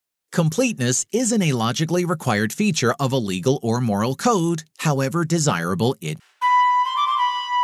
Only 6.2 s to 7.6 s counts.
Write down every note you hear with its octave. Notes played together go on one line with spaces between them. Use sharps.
B5
C6
D6
C6
B5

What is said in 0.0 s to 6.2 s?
Completeness isn't a logically required feature of a legal or moral code, however desirable it